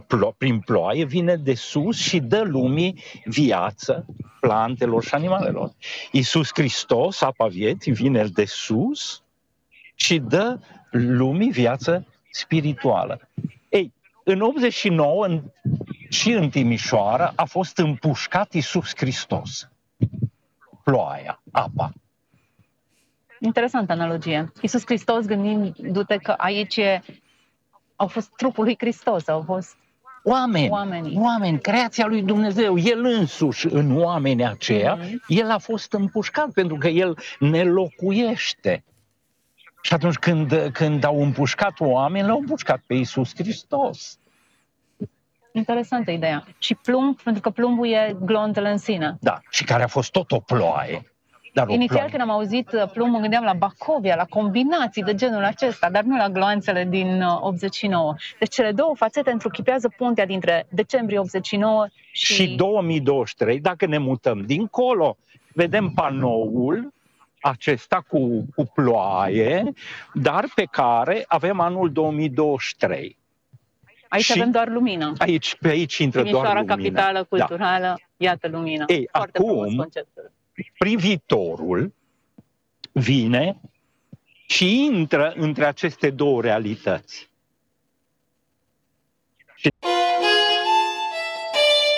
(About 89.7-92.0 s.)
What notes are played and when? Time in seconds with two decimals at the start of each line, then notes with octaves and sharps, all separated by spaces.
89.83 F4 B4
90.19 F4 G#4
90.65 A5
91.12 E5
91.53 D5